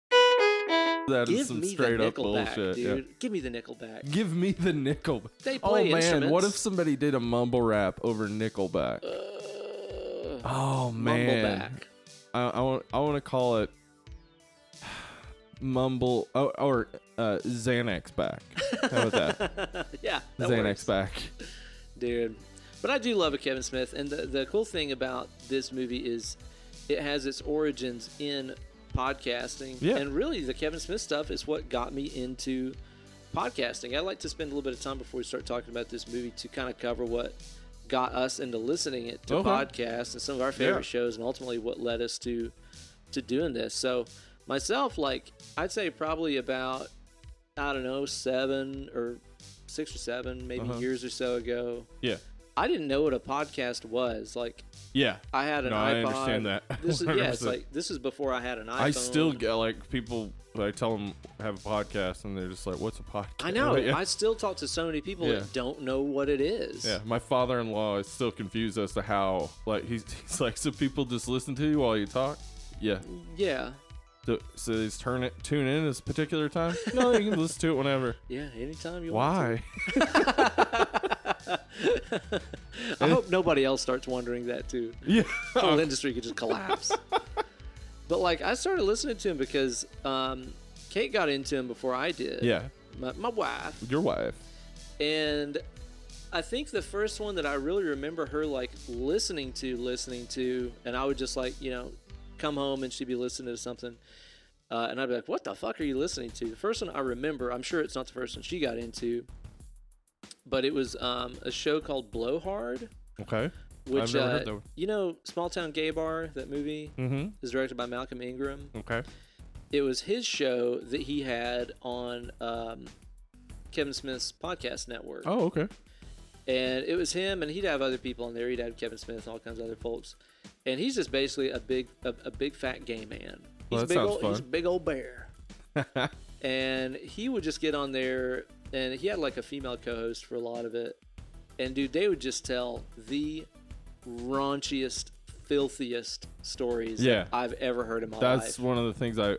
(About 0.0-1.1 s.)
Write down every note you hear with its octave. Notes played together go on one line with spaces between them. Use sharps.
B4
G#4
E4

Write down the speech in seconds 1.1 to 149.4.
that is some me straight the up Nickelback, bullshit, yeah. dude. Give me the Nickelback. Give me the nickel. They play oh play man, what if somebody did a mumble rap over Nickelback? Uh, oh man, Mumbleback. I, I want I want to call it mumble oh, or uh, Xanax back. How about that? yeah, that Xanax works. back. dude. But I do love a Kevin Smith, and the the cool thing about this movie is it has its origins in podcasting, Yeah. and really the Kevin Smith stuff is what got me into podcasting. I like to spend a little bit of time before we start talking about this movie to kind of cover what got us into listening it to Okay. podcasts and some of our favorite Yeah. shows, and ultimately what led us to to doing this. So myself, like I'd say probably about I don't know seven or six or seven maybe Uh-huh. years or so ago. Yeah, I didn't know what a podcast was. Like yeah. I had an No, I iPod. understand that. This is yeah. It's like this is before I had an iPhone. I still get like people. I tell them have a podcast, and they're just like, "What's a podcast?" I know. Yeah. I still talk to so many people Yeah. that don't know what it is. Yeah, my father-in-law is still confused as to how like he's, he's like so people just listen to you while you talk. Yeah, Yeah. So, so they just turn it tune in this particular time. No, you can listen to it whenever. Yeah. Anytime you want. Why? I hope nobody else starts wondering that too. yeah, The whole industry could just collapse. but like I started listening to him because um, Kate got into him before I did. yeah. My, my wife. Your wife. and I think the first one that I really remember her like listening to, listening to, and I would just like you know come home and she'd be listening to something, uh, and I'd be like, "What the fuck are you listening to?" The first one I remember, I'm sure it's not the first one she got into, but it was um, a show called Blowhard, Okay. which uh, you know, Small Town Gay Bar, that movie Mm-hmm. is directed by Malcolm Ingram. Okay. It was his show that he had on um, Kevin Smith's podcast network. Oh, okay. and it was him, and he'd have other people on there. He'd have Kevin Smith and all kinds of other folks, and he's just basically a big a, a big fat gay man. He's Well, big old, fun. He's a big old bear, and he would just get on there, and he had like a female co-host for a lot of it, and dude, they would just tell the raunchiest, filthiest stories Yeah. I've ever heard in my That's life. That's one of the things I